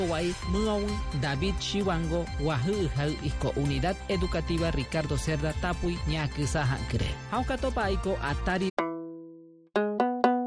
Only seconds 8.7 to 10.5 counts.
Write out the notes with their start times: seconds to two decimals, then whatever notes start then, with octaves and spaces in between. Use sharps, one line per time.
8.78 E3
9.76 G#3
10.00 B3
10.24 B3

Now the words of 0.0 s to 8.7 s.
muon David Chiwango wahu ha iko unidad educativa Ricardo Cerda Tapui ña kisa ha kre. Hau kato pai ko atari